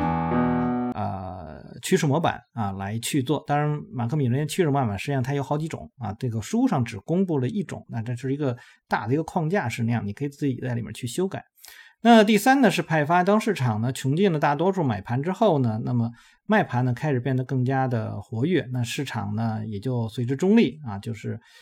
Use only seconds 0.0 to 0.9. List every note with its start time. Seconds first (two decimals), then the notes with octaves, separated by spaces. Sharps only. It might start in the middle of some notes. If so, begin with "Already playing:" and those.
Already playing: E2 D4
0.31 B2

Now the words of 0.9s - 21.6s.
呃，趋势模板啊，来去做。当然，马克米伦趋势模板实际上它有好几种啊。这个书上只公布了一种，那这是一个大的一个框架是那样，你可以自己在里面去修改。那第三呢是派发，当市场呢穷尽了大多数买盘之后呢，那么卖盘呢开始变得更加的活跃，那市场呢也就随之中立啊，就是